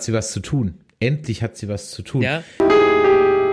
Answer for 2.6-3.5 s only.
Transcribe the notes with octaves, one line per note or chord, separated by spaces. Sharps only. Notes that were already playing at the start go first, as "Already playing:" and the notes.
Already playing: D#4 E4 G4
G#4
G4